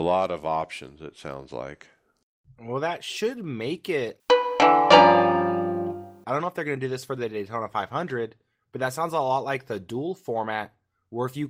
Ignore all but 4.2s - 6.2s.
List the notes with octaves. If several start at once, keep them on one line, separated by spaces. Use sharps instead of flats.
B4
D3 E3
G2 F3 C#4 B4 D5 A#5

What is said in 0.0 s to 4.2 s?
lot of options. It sounds like. Well, that should make it.